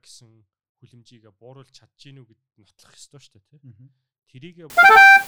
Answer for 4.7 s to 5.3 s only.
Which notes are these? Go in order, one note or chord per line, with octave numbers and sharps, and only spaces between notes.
F5
G5
A4
G5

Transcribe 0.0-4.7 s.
гэсэн хүлэмжийгээ бууруулж чадчихэв үү гэд нотлох ёстой шүү дээ тий. Тэрийгээ